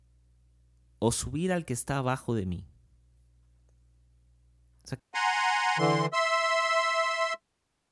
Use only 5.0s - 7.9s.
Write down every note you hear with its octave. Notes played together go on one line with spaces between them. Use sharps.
F#5 G#5 A#5 C6
D3 E3 C6
E5 C6 E6